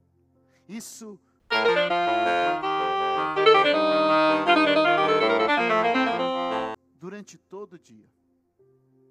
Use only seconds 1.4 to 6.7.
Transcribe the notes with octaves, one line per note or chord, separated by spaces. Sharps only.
A2 A#4
A#4
F3
D4
F3 F4
A2
F2
D#3
D#3 G4
F2
F2
D#3
D#3 G4
A4
F2 G4
D4
G2 D#4
D#3
D#3
G2
G2 F4
D#4
D#3 D4
D#4
D#3 F4
G4
G2
A4
A2 A4
A#4
F3 A4
D4
F3 A#3
A3
A2
A#3
A2 C4
A#3
F3
C4
F3
A2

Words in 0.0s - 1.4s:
Isso